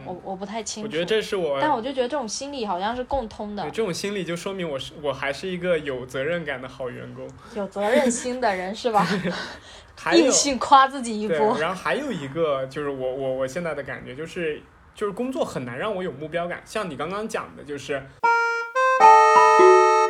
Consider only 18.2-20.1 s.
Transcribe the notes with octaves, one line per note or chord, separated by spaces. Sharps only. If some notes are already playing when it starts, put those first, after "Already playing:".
A#4 A#5
C5
A4 D#5 G5 A5
B5
F#4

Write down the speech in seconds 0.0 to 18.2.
嗯我我不太清楚。我觉得这是我，但我就觉得这种心理好像是共通的对，这种心理就说明我是我还是一个有责任感的好员工。有责任心的人是吧？硬性夸自己一，波。然后还有一个就是我我我现在的感觉就是就是工作很难让我有目标感，像你刚刚讲的，就是